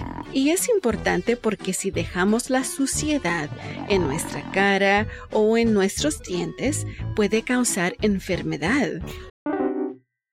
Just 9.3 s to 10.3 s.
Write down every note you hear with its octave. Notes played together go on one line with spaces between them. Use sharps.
C4 D4 D#4 F#4 G4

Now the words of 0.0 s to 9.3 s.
Y es importante porque si dejamos la suciedad en nuestra cara o en nuestros dientes, puede causar enfermedad,